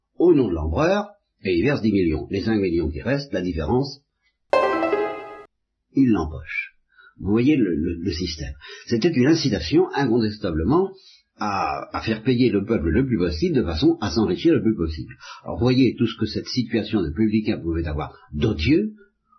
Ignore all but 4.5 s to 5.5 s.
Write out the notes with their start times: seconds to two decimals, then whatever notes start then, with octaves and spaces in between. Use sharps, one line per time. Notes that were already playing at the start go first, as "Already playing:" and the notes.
4.53 C5
4.63 G4
4.73 E4
4.83 E5
4.92 G#4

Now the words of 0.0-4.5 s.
au nom de l'empereur, et il verse 10 millions. Les 5 millions qui restent, la différence,